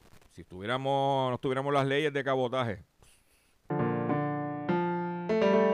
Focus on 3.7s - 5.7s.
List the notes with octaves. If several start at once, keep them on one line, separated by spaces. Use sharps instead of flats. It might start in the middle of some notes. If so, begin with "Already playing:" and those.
Already playing: D3 F3
A#2
D3
F3
A3
G3
A3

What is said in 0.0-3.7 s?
si tuviéramos, no tuviéramos las leyes de cabotaje,